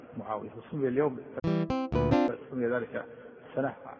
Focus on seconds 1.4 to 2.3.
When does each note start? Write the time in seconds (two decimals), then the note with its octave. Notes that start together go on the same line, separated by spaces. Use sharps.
1.44 E3 G3
1.70 C4
1.92 D2 A#2 B4
2.11 C4 D4 F4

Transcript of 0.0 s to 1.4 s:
معاوية وسمي اليوم